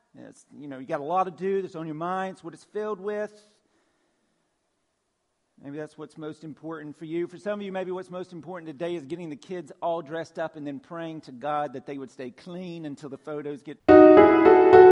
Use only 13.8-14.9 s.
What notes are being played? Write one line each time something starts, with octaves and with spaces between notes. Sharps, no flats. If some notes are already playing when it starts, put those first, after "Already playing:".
D#4 F#4
E4 G#4
F#4 A4
F#4 A4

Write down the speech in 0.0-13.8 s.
It's, you know, you got a lot to do that's on your mind. It's what it's filled with. Maybe that's what's most important for you. For some of you, maybe what's most important today is getting the kids all dressed up and then praying to God that they would stay clean until the photos get